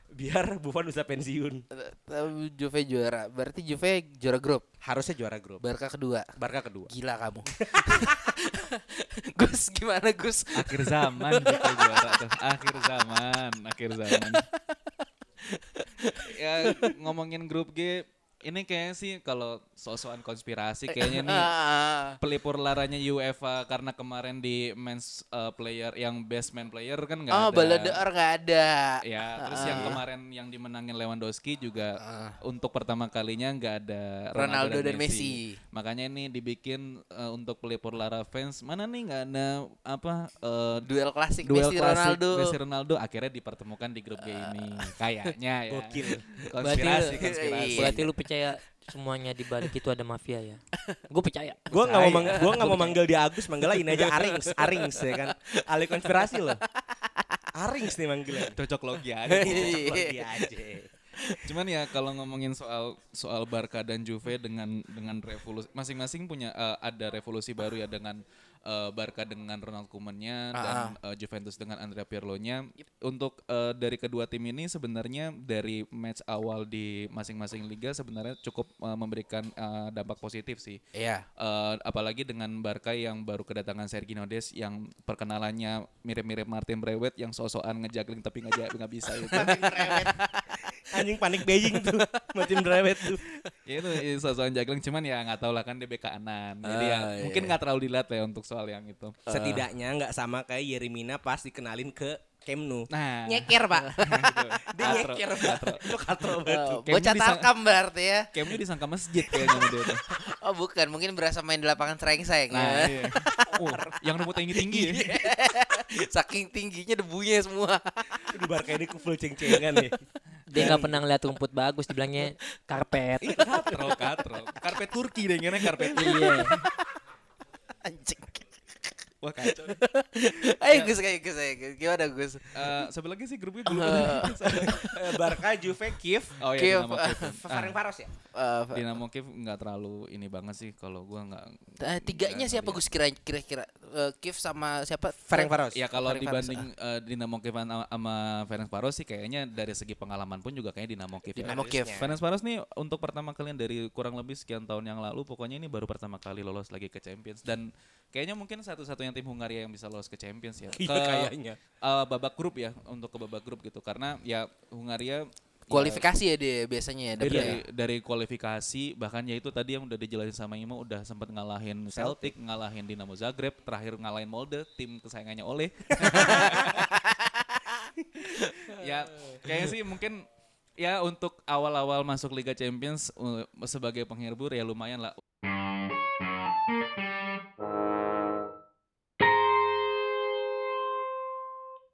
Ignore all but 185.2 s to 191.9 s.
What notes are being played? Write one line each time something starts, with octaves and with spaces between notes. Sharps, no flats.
G2
C#5
F#2
A5
A#3
D5
G3
E2 G#2 D#3 E6
G#4 C5 A#5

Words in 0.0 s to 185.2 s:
biar Buffon bisa pensiun. Juve juara. Berarti Juve juara grup. Harusnya juara grup. Barca kedua. Barca kedua. Gila kamu. Gus gimana Gus? Akhir zaman gitu juara tuh. Akhir zaman, akhir zaman. ya ngomongin grup G ini kayaknya sih kalau sosokan konspirasi kayaknya nih Ah, pelipur laranya UEFA karena kemarin di men's uh, player yang best man player kan nggak oh, ada. Ballon d'Or nggak ada. Ya, terus yang kemarin yang dimenangin Lewandowski juga untuk pertama kalinya nggak ada Ronaldo dan Messi. Makanya ini dibikin uh, untuk pelipur lara fans mana nih nggak ada apa uh, Duel klasik duel Messi klasik Ronaldo. Messi Ronaldo akhirnya dipertemukan di grup G ini kayaknya ya. Gokil. Konspirasi, konspirasi. Berarti lu percaya semuanya di balik itu ada mafia ya? Gue percaya. Gue nggak mau mang- gua nggak mau manggil dia Agus, manggilnya ini aja Arings, Arings ya kan. Ahli konspirasi loh. Arings nih manggilnya. Cocok logi aja. Cocok lagi aja. Cuman ya kalau ngomongin soal soal Barca dan Juve dengan dengan revolusi masing-masing punya eh, ada revolusi baru ya dengan eh, Barca dengan Ronald Koeman-nya dan eh, Juventus dengan Andrea Pirlo-nya. Untuk eh, dari kedua tim ini sebenarnya dari match awal di masing-masing liga sebenarnya cukup eh, memberikan eh, dampak positif sih. Iya. Eh, apalagi dengan Barca yang baru kedatangan Sergio Des yang perkenalannya mirip-mirip Martin Brewet yang sosokan ngejagling tapi nggak nggak bisa itu. Anjing panik Beijing tuh. Macam drewet tuh. ya itu ya, sosokan juggling cuman ya nggak tahu lah kan dia bek kanan jadi ya Ah, iya. mungkin nggak terlalu dilihat ya untuk soal yang itu Setidaknya nggak sama kayak Yerimina pas dikenalin ke Nou. nah Nyeker, Pak. Dia katro, nyeker katro. Itu katro banget. Oh, Bocah tarkam berarti ya. Camnya disangka masjid kayaknya sama dia tuh Oh, bukan. Mungkin berasa main di lapangan serengseng nah ya. iya. oh, yang rambut tinggi tinggi ya Saking tingginya debunya semua. Di Barca ini full ceng-cengan nih. Dia nggak pernah ngeliat rumput bagus, dibilangnya karpet. katro katro karpet Turki deh karpet Turki Iya. Anjing. Wah kacau Ayo Gus, kayak Gus, ayo Gus. Gimana Gus? Eh, sebelah lagi sih grupnya dulu Eh, Barca, Juve, Kiev, oh ya Kiev, Dinamo Kiev Ferenc Varos ya. Eh, Dinamo Kiev nggak terlalu ini banget sih kalau gua nggak eh, tiganya siapa Gus kira kira-kira? Eh, Kiev sama siapa? Ferenc Varos. Ya kalau dibanding eh, Dinamo Kiev sama, sama Ferencvaros sih kayaknya dari segi pengalaman pun juga kayaknya Dinamo Kiev. ya. Dinamo Kiev. Ferencvaros nih untuk pertama kalian dari kurang lebih sekian tahun yang lalu pokoknya ini baru pertama kali lolos lagi ke Champions dan kayaknya mungkin satu-satunya tim Hungaria yang bisa lolos ke Champions ya. Iya, Ke kayaknya. eh, babak grup ya untuk ke babak grup gitu karena ya Hungaria ya, Kualifikasi ya dia biasanya ya. dari, dapetnya. dari kualifikasi bahkan ya itu tadi yang udah dijelasin sama Imo udah sempat ngalahin Celtic, ngalahin Dinamo Zagreb, terakhir ngalahin Molde, tim kesayangannya Oleh. ya kayaknya sih mungkin ya untuk awal-awal masuk Liga Champions uh, sebagai penghibur ya lumayan lah.